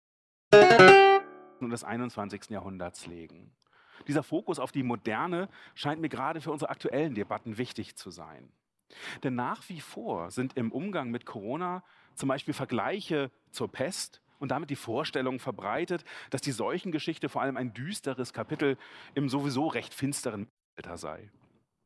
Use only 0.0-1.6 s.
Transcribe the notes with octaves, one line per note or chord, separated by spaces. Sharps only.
G#3
F#4
A#3
F#3
G4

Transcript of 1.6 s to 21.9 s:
und des 21. Jahrhunderts legen. Dieser Fokus auf die Moderne scheint mir gerade für unsere aktuellen Debatten wichtig zu sein. Denn nach wie vor sind im Umgang mit Corona zum Beispiel Vergleiche zur Pest und damit die Vorstellung verbreitet, dass die Seuchengeschichte vor allem ein düsteres Kapitel im sowieso recht finsteren Mittelalter sei.